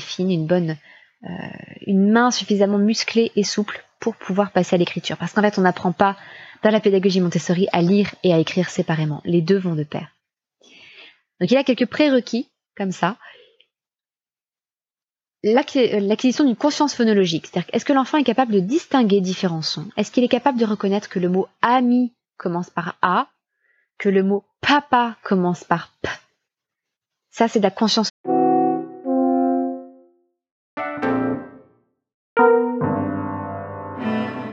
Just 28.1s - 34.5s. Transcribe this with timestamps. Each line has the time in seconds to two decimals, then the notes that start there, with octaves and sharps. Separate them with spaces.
28.27 C3 E3 F#4
29.06 C4 F4
30.77 D4 E5 F#5
31.02 A#1 F2 C4 G4 A4
32.37 B3 A#4
32.81 G#1 G2
33.97 B2 A3